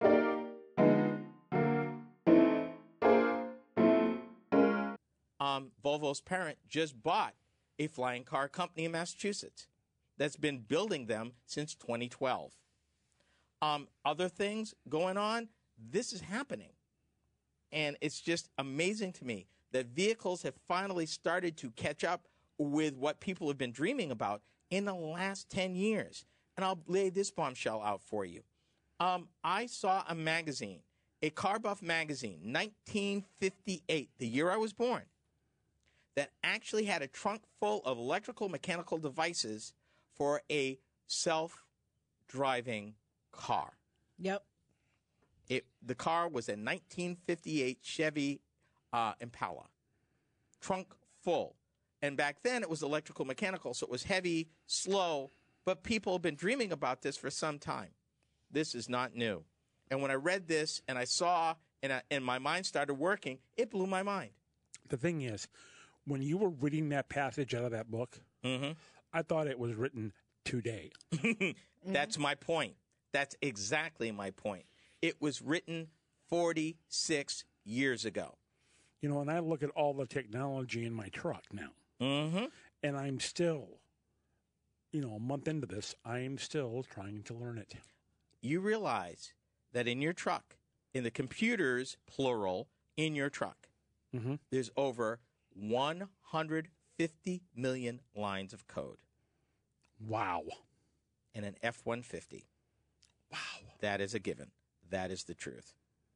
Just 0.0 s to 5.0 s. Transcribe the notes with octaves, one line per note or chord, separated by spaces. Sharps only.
A#3 D#4 G4 A#4 D5
D3 F3 G#3 B3 D#4
D3 F#3 A#3
E3 A3 C4 D#4
A#3 D4 F4 G#4 C5
A#2 F#3 A3 C4 E4
G#3 C#4 F4 A#4